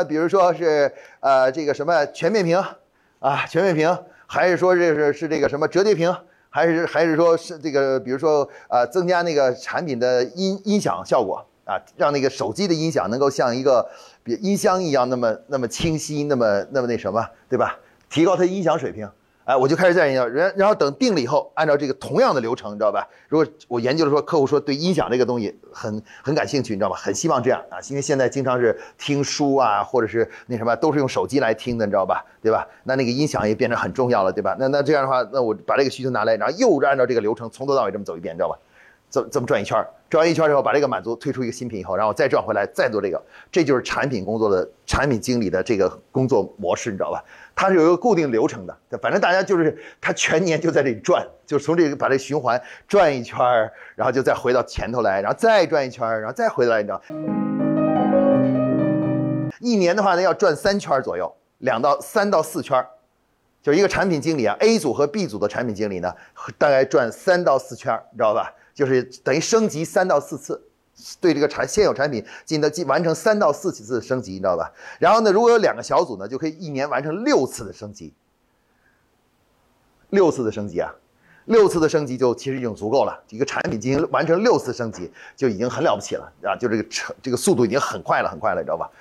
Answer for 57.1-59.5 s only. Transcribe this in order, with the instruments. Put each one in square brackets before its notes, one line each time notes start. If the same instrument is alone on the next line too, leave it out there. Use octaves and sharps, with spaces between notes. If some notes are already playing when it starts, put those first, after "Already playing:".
Already playing: [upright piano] D#3 D#5
G#3 C4
D#3 D5
D#5
G5
G#3 C4 F#5
C#5
C#5
C3 D5
D#5
D#3 G3
D5
C3 D5